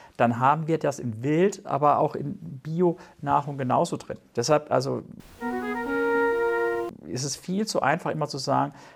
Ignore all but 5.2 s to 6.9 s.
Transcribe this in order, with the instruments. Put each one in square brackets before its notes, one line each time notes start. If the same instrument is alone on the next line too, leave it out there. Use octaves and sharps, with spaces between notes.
[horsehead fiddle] B3 [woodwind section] A#4
[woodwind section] F#4
G#4
A#4
[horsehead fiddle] C#4 [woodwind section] A#4
[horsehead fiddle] F4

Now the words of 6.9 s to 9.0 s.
ist es viel zu einfach, immer zu sagen,